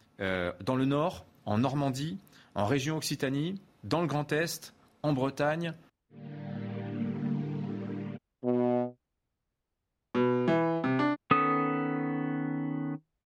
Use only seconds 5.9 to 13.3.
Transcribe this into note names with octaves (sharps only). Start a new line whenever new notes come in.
A2 D3 G3 A#3
B2
B2
E3
C3
D4
D#3 B3 C#4 A4 D#6